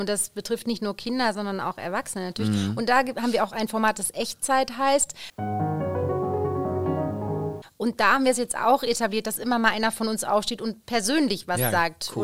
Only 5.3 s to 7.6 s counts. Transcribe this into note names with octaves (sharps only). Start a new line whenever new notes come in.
G#2 F#5
D#3
F#2 C#5
B4
C#3
F#4
F#2 G#4
G#4
C#3 F#4
C#4
F#2 D#4
F#4
D#3 C#4
D#4
G#2
G#4
D#3
G#4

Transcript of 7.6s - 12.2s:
Und da haben wir es jetzt auch etabliert, dass immer mal einer von uns aufsteht und persönlich was ja, sagt. Cool.